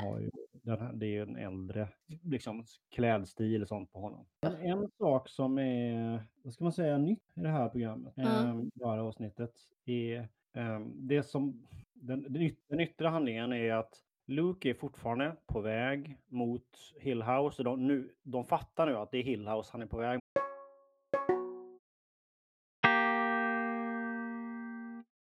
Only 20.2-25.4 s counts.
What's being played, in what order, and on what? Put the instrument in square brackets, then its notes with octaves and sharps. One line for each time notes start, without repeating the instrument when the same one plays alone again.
[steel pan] C#5
C#5
F#4
[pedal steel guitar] A#3 G4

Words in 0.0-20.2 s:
har ju, här, det är ju en äldre liksom, klädstil och sånt på honom. Men en sak som är, vad ska man säga, nytt i det här programmet, Mm. mm. det här avsnittet, är ehm, det som, den, den, yt- den yttre handlingen är att Luke är fortfarande på väg mot Hill House. Och de, nu, de fattar nu att det är Hill House han är på väg